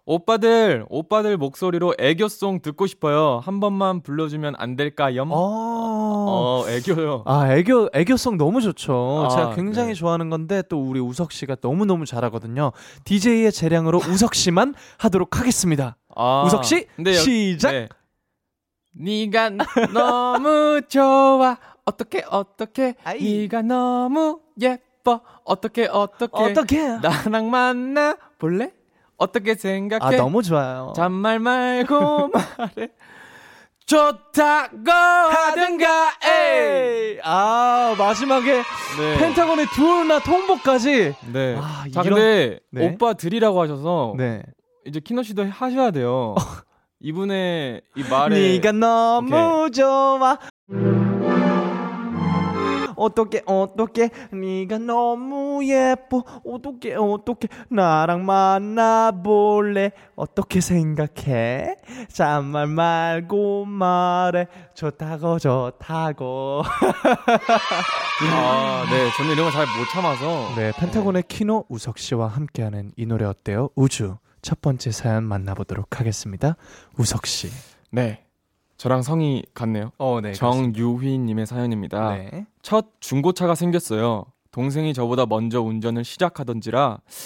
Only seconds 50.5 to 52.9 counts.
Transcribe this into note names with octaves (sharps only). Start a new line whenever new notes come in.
A#2 E3 G3
F3 F#3 B3 G#4 A4 D5
A#3
F#2 E3 A3 C6
C#4 G4 A4 C6 D#6 A6